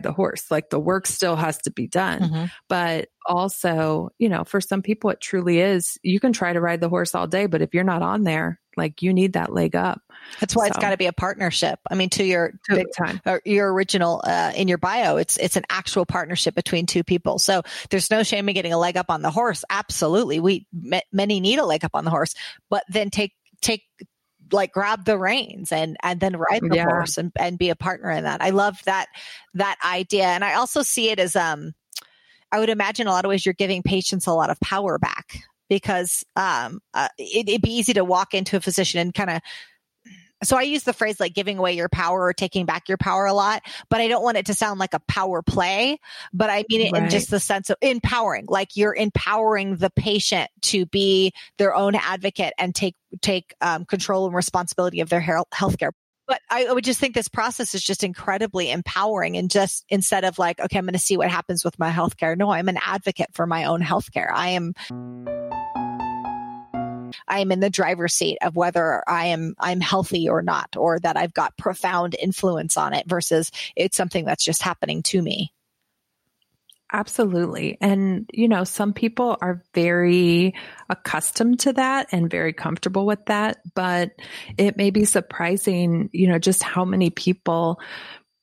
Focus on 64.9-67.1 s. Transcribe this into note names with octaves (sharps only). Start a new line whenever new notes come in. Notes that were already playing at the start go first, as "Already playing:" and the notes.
Already playing: B2
D5
A5
B2 G#5
A5
G#5
B2 F5